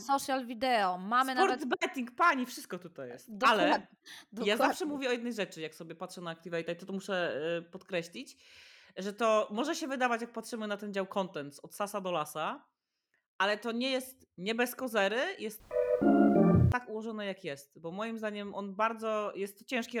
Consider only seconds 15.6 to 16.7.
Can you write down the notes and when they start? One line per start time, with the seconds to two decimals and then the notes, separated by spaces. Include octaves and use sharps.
15.71 B4 D5 D#5
16.01 G#3 C#4 D4 E4 F4 F5
16.35 F3 A3 D#4 F4 G4 D5
16.54 F#2 B2 D#3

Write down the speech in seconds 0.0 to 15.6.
social video. Mamy sport nawet... betting, pani, wszystko tutaj jest. Dokładnie. Ale Dokładnie. Ja zawsze mówię o jednej rzeczy, jak sobie patrzę na Activate, to to muszę y, podkreślić, że to może się wydawać, jak patrzymy na ten dział content od sasa do lasa, ale to nie jest nie bez kozery, jest